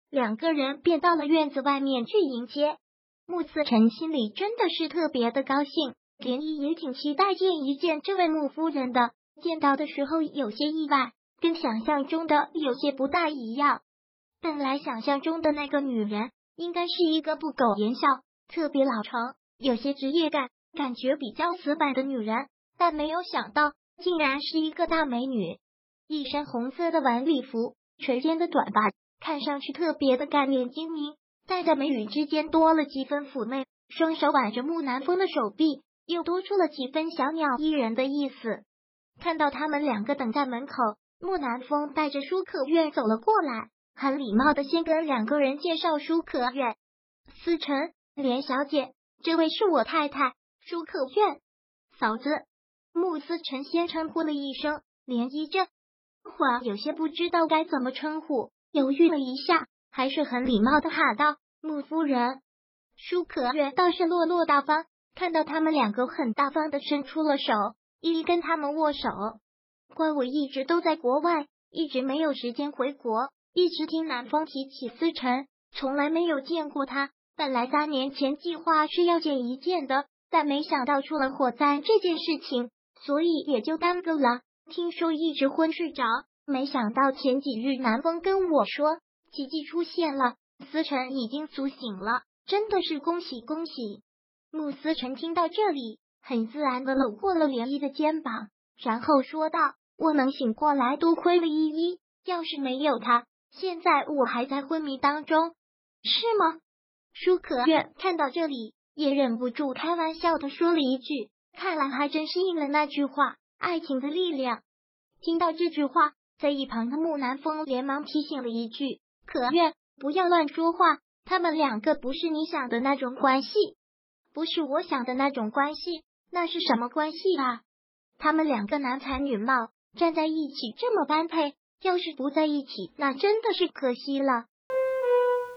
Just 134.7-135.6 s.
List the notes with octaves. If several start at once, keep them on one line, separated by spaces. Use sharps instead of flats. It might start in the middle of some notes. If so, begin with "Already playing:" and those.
Already playing: C5
B4